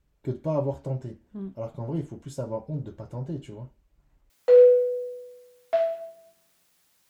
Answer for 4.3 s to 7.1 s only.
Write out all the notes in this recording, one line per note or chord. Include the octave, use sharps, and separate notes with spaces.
B4
E5